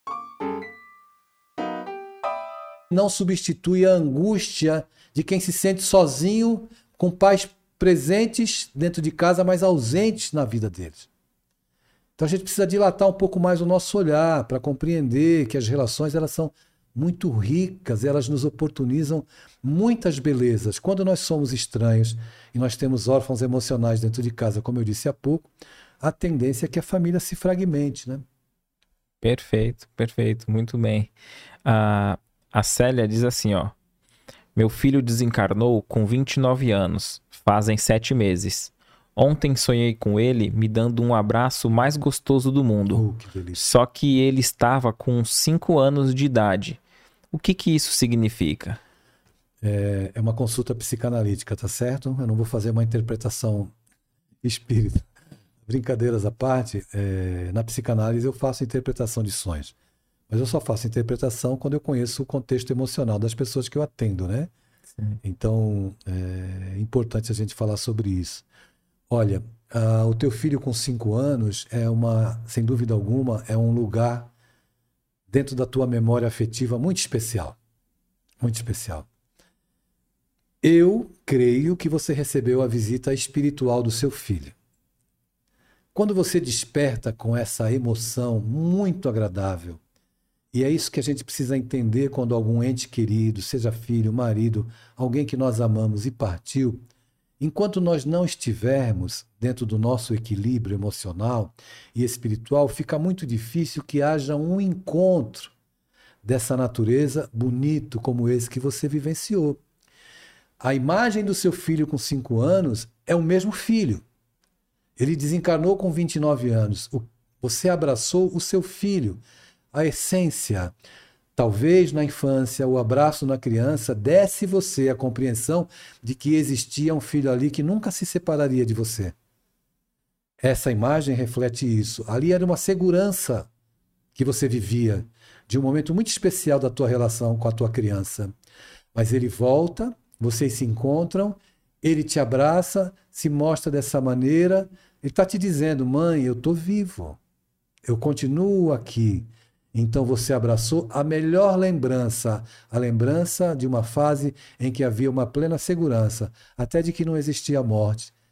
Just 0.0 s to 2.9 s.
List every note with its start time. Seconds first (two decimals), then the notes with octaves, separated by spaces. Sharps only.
0.07 C#6 D6
0.40 F#2 G3 G#4 A4
0.62 B6
1.58 F#3 A#3 B3 D#4 B4
1.86 G4
2.23 D5 E5 G5 B5 D#6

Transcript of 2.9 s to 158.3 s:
não substitui a angústia de quem se sente sozinho, com pais presentes dentro de casa, mas ausentes na vida deles. Então a gente precisa dilatar um pouco mais o nosso olhar para compreender que as relações elas são muito ricas, elas nos oportunizam muitas belezas. Quando nós somos estranhos e nós temos órfãos emocionais dentro de casa, como eu disse há pouco, a tendência é que a família se fragmente, né? Perfeito, perfeito, muito bem. A, a Célia diz assim, ó. Meu filho desencarnou com 29 anos, fazem sete meses. Ontem sonhei com ele me dando um abraço mais gostoso do mundo. Oh, que Só que ele estava com 5 anos de idade. O que, que isso significa? É, é uma consulta psicanalítica, tá certo? Eu não vou fazer uma interpretação espírita. Brincadeiras à parte, é, na psicanálise eu faço interpretação de sonhos. Mas eu só faço interpretação quando eu conheço o contexto emocional das pessoas que eu atendo, né? Sim. Então, é importante a gente falar sobre isso. Olha, uh, o teu filho com cinco anos é uma, sem dúvida alguma, é um lugar dentro da tua memória afetiva muito especial. Muito especial. Eu creio que você recebeu a visita espiritual do seu filho. Quando você desperta com essa emoção muito agradável, e é isso que a gente precisa entender quando algum ente querido, seja filho, marido, alguém que nós amamos e partiu, Enquanto nós não estivermos dentro do nosso equilíbrio emocional e espiritual, fica muito difícil que haja um encontro dessa natureza bonito como esse que você vivenciou. A imagem do seu filho com 5 anos é o mesmo filho. Ele desencarnou com 29 anos. Você abraçou o seu filho. A essência, Talvez na infância o abraço na criança desse você a compreensão de que existia um filho ali que nunca se separaria de você. Essa imagem reflete isso. Ali era uma segurança que você vivia de um momento muito especial da tua relação com a tua criança. Mas ele volta, vocês se encontram, ele te abraça, se mostra dessa maneira, ele está te dizendo: mãe, eu estou vivo, eu continuo aqui. Então você abraçou a melhor lembrança, a lembrança de uma fase em que havia uma plena segurança, até de que não existia morte